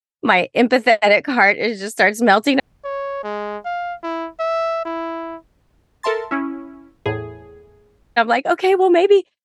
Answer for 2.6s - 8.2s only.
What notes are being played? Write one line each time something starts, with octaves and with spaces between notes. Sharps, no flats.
C#5
G#3
F5
E4
E5
E4
A4 A#4 E5 A5 C6 A6
C#4 E4
E2 A2 G#4